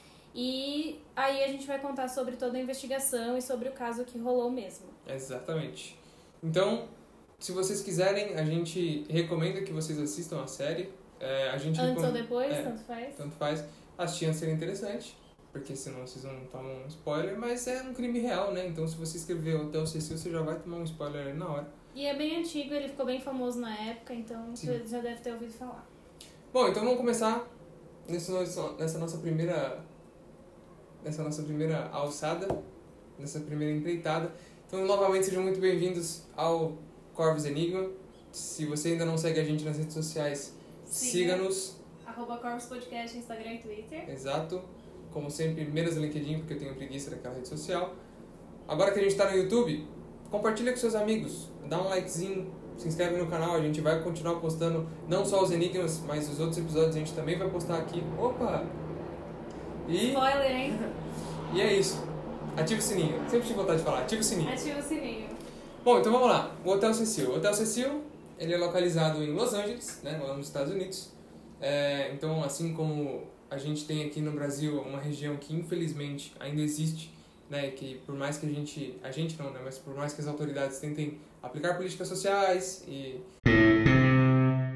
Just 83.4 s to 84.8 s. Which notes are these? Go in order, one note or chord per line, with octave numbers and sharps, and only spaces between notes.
A2
C3